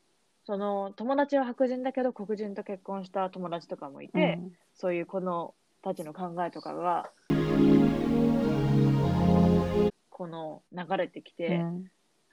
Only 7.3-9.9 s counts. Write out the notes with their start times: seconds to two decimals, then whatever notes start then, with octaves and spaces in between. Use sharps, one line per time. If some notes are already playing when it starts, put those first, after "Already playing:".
Already playing: D#3 G#3 C#4 F4 G#4
7.73 D#3 A#3 C#4
8.36 C#3 G#3 D#4 A#4
8.98 F2 F3 G#3 F4 G#4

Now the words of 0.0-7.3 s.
その友達は白人だけど黒人と結婚した友達とかもいて、うん。そういう子のたちの考えとかが、